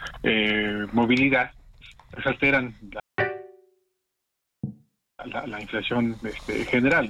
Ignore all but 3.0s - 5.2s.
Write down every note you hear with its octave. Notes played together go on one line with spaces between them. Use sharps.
F#4 G4 D5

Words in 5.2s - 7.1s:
la, inflación este, general.